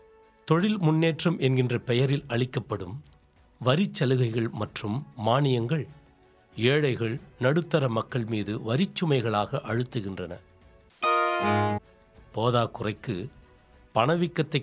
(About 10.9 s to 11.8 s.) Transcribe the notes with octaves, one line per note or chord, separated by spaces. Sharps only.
F4 A#4 D#5
G#2 G#3